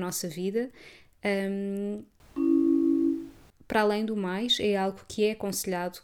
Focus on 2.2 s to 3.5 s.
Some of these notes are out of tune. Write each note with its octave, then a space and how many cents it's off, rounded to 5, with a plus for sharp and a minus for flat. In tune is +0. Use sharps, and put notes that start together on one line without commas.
C#4 +0 E4 +0 G4 -45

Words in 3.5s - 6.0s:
para além do mais, é algo que é aconselhado,